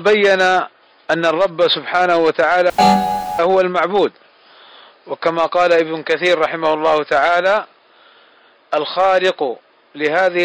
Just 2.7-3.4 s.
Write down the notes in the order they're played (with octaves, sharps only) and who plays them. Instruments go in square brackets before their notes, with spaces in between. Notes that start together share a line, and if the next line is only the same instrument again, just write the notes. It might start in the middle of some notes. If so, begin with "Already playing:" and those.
[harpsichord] G3 B3 D4 [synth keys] F#5 G#5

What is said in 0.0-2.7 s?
بين أن الرب سبحانه وتعالى